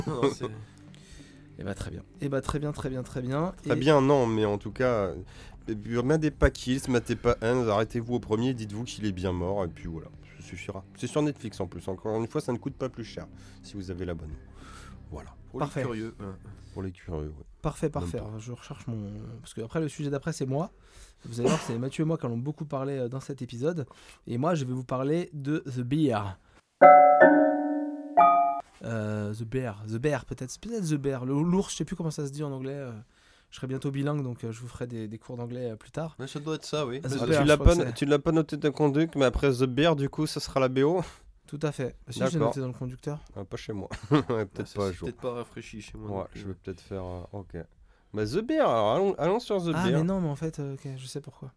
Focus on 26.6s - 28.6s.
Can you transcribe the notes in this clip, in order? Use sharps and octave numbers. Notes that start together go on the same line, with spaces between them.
C#4 C#5 D5 F#5 E6
C#4 D4 E4 C#5 D#5
F5 G#5 D#6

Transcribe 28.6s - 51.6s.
Euh, the Bear, The Bear, peut-être. C'est Peut-être The Bear. Le- L'ours, je sais plus comment ça se dit en anglais. euh, Je serai bientôt bilingue, donc je vous ferai des, des cours d'anglais plus tard. Ouais, ça doit être ça, oui. Ah, Mais Ah, Bear, tu l'as pas, tu l'as pas noté dans le conduct, mais après The Bear, du coup, ça sera la BO Tout à fait. Si j'ai D'accord. noté dans le conducteur. Ah, Pas chez moi, Ouais, Ah, peut-être ça, pas à c'est jour. Peut-être pas rafraîchi chez moi. Ouais, je vais peut-être faire. euh, ok. Bah, The Bear, alors allons, allons sur The Ah, Bear. mais non, mais en fait, euh, ok, je sais pourquoi.